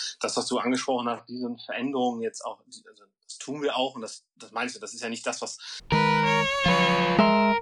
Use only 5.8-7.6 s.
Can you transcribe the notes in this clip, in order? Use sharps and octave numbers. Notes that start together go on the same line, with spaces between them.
D#3 G#3 A#4 B4
C#5
F3 F#3 F4 B4
G#3 A#4 E5 C6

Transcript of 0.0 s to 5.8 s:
Das, was du angesprochen hast, diese Veränderungen jetzt auch, also das tun wir auch und das, das meinst du, das ist ja nicht das, was